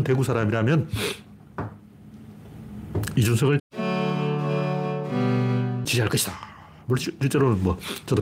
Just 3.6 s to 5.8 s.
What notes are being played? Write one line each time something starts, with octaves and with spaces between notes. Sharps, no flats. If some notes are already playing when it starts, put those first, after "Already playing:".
D3 F#3 A3
F#3 A3
B2 G3 B3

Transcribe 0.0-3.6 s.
대구 사람이라면 이준석을